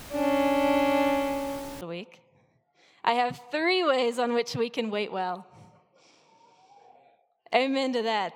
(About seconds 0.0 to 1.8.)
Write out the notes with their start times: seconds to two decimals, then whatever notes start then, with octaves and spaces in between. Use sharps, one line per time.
0.12 C#4 D4